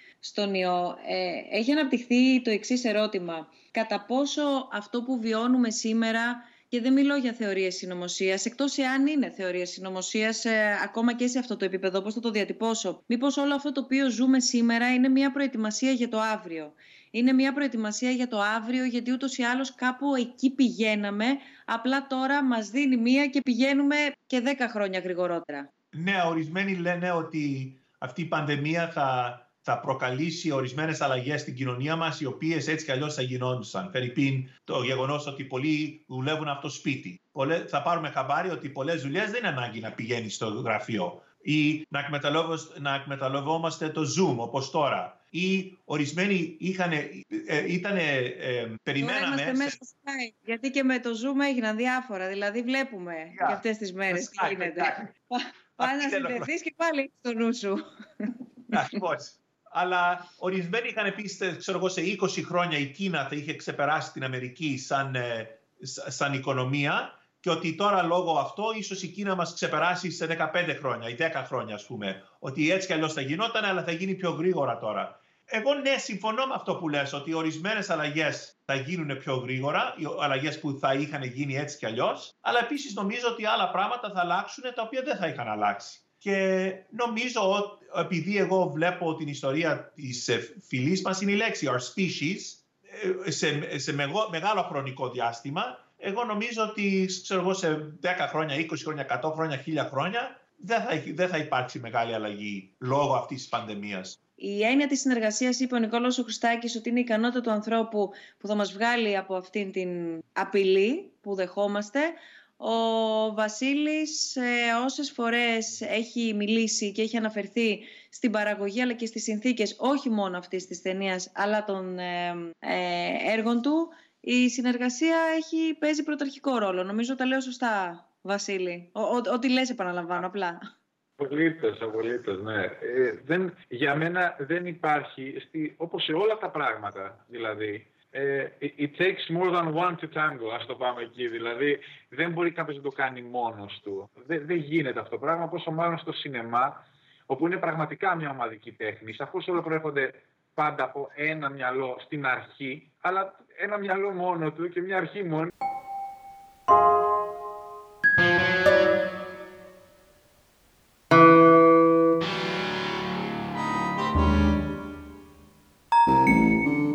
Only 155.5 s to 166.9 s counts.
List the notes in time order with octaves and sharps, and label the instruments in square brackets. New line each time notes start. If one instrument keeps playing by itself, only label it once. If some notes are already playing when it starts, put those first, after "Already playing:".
[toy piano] G5
[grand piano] G#4 D#5 F5 [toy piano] C6
[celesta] G#6
[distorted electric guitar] F3
F#3
[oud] E4 C#5 D5
[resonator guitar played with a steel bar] E3
[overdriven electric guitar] D2 F#3 [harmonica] G3
[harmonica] D#4 [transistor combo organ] B5
[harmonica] C4 G4
[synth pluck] D#2 [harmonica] G3 C#4 [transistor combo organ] G#3 D4
[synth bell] A#5
[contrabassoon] C2
[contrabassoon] A1 [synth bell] C#7
[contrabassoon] D3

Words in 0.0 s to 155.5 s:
στον ιό, ε, έχει αναπτυχθεί το εξής ερώτημα. Κατά πόσο αυτό που βιώνουμε σήμερα και δεν μιλώ για θεωρίες συνωμοσίας, εκτός εάν είναι θεωρίες συνωμοσίας, ε, ακόμα και σε αυτό το επίπεδο, πώς θα το διατυπώσω. Μήπως όλο αυτό το οποίο ζούμε σήμερα είναι μια προετοιμασία για το αύριο. Είναι μια προετοιμασία για το αύριο, γιατί ούτως ή άλλως κάπου εκεί πηγαίναμε. Απλά τώρα μας δίνει μία και πηγαίνουμε και δέκα χρόνια γρηγορότερα. Ναι, ορισμένοι λένε ότι αυτή η πανδημία θα θα προκαλήσει ορισμένες αλλαγές στην κοινωνία μας, οι οποίες έτσι κι αλλιώς θα γινόντουσαν. Φερρυπίν, το γεγονός ότι πολλοί δουλεύουν από το σπίτι. Πολλές, θα πάρουμε χαμπάρι ότι πολλές δουλειές δεν είναι ανάγκη να πηγαίνει στο γραφείο. Ή να, να εκμεταλλευόμαστε το Zoom όπως τώρα. Ή ορισμένοι είχαν, ε, ήταν, ε, περιμέναμε... Τώρα μέσα στο Skype, γιατί και με το Zoom έγιναν διάφορα. Δηλαδή βλέπουμε yeah. και αυτές τις μέρες τι γίνεται. Πάνε να συνδεθείς και πάλι στο νου σου. Ακριβώς αλλά ορισμένοι είχαν πει, ξέρω εγώ, σε 20 χρόνια η Κίνα θα είχε ξεπεράσει την Αμερική σαν, ε, σαν οικονομία και ότι τώρα λόγω αυτό ίσως η Κίνα μας ξεπεράσει σε 15 χρόνια ή 10 χρόνια ας πούμε. Ότι έτσι κι αλλιώς θα γινόταν αλλά θα γίνει πιο γρήγορα τώρα. Εγώ ναι, συμφωνώ με αυτό που λες, ότι ορισμένες αλλαγές θα γίνουν πιο γρήγορα, οι αλλαγές που θα είχαν γίνει έτσι κι αλλιώς, αλλά επίσης νομίζω ότι άλλα πράγματα θα αλλάξουν τα οποία δεν θα είχαν αλλάξει. Και νομίζω ότι επειδή εγώ βλέπω την ιστορία της ε, φυλής μας είναι η λέξη our species ε, σε, σε μεγάλο χρονικό διάστημα εγώ νομίζω ότι ξέρω εγώ, σε 10 χρόνια, 20 χρόνια, 100 χρόνια, 1000 χρόνια δεν θα, δεν θα υπάρξει μεγάλη αλλαγή λόγω αυτής της πανδημίας. Η έννοια της συνεργασίας είπε ο Νικόλαος ο Χριστάκης ότι είναι η ικανότητα του ανθρώπου που θα μας βγάλει από αυτήν την απειλή που δεχόμαστε ο Βασίλης ε, όσες φορές έχει μιλήσει και έχει αναφερθεί στην παραγωγή αλλά και στις συνθήκες όχι μόνο αυτής της ταινίας, αλλά των ε, ε, έργων του η συνεργασία έχει, παίζει πρωταρχικό ρόλο. Νομίζω τα λέω σωστά, Βασίλη; Ό,τι λες επαναλαμβάνω απλά. Απολύτως, απολύτως, ναι. Ε, δεν, για μένα δεν υπάρχει, στη, όπως σε όλα τα πράγματα, δηλαδή, ε, it takes more than one to tango, ας το πάμε εκεί. Δηλαδή, δεν μπορεί κάποιος να το κάνει μόνος του. Δεν, δεν γίνεται αυτό το πράγμα, πόσο μάλλον στο σινεμά, όπου είναι πραγματικά μια ομαδική τέχνη. Σαφώς όλα προέρχονται πάντα από ένα μυαλό στην αρχή, αλλά ένα μυαλό μόνο του και μια αρχή μόνη